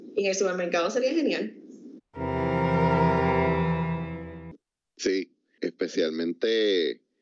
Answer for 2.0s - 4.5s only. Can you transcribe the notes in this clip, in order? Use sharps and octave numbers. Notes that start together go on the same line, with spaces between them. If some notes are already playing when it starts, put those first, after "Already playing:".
E2 C3 E3 F3 A#4